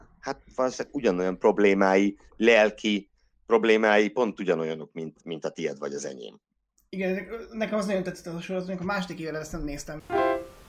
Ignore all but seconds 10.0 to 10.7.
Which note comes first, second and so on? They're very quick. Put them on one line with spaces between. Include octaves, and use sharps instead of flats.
F4 G4 E4 C5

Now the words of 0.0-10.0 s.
hát valószínűleg ugyanolyan problémái, lelki problémái pont ugyanolyanok, mint, mint a tied vagy az enyém. Igen, nekem az nagyon tetszett az a sorozat, amikor a második évet ezt nem néztem